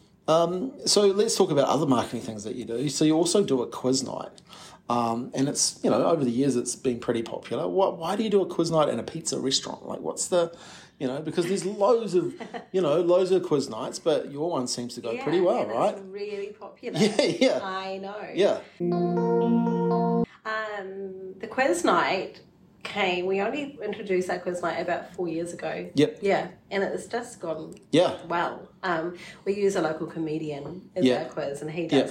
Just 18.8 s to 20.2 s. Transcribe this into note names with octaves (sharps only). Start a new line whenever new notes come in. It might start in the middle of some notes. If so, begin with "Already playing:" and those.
Already playing: F3 A#3 F4
F4
A#4
A#3
A#4
F4